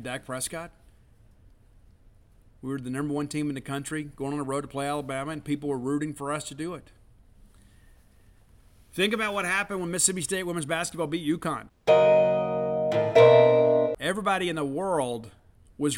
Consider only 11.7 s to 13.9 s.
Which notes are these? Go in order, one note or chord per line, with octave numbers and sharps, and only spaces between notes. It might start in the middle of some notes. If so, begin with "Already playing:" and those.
D#2 C#3 F#3 A#4 D#5 F#5
A2 D#3
B2 C4 D4 A#4 E5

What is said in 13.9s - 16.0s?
Everybody in the world was